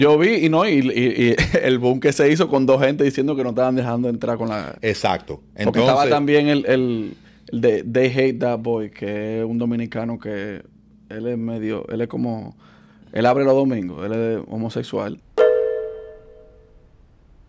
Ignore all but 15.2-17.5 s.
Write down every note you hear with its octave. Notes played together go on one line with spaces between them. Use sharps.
A4 B4 D#5